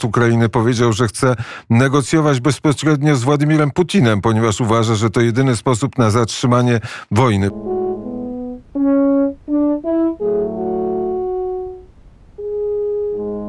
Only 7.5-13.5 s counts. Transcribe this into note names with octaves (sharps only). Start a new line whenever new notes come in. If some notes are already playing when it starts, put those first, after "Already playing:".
Already playing: A2 G#3
F#4
B3
C#4
D4
E4
A2 F#3 A3 G#4
F#4
G#4
G#2 G#3